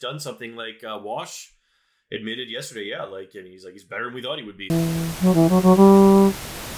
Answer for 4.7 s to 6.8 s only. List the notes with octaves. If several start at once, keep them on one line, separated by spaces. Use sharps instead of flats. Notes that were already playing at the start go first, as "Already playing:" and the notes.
Already playing: E3
F#3
E3
F#3
F#3
G3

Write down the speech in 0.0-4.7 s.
done something like uh, Wash admitted yesterday. Yeah, like and he's like he's better than we thought he would be.